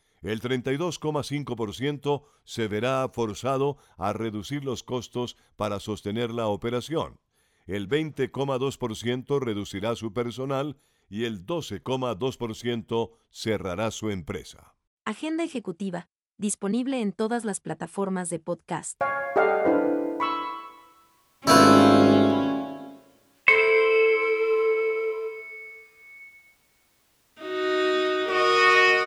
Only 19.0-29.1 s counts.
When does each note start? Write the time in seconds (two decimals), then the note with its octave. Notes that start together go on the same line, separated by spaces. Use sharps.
19.01 C#5 F5 G#5
19.36 G4 A4 D5 D#5 F5 F#5
19.64 D4 E4 B4 C5
20.20 B5 C#6 E6
21.47 G#1 G3 A3 C#4 E4 F4 B4
23.48 E4 A4 C5 C#7
27.42 D#4 F#4
28.30 F#4 A#4 D#5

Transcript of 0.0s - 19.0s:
El 32,5% se verá forzado a reducir los costos para sostener la operación. El 20,2% reducirá su personal y el 12,2% cerrará su empresa. Agenda ejecutiva disponible en todas las plataformas de podcast.